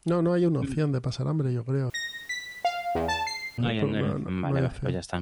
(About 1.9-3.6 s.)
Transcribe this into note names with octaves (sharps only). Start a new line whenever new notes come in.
A#6
B6
F5
E2
A5
C7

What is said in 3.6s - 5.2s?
No hay- No, no no, vale, hay pues ya está.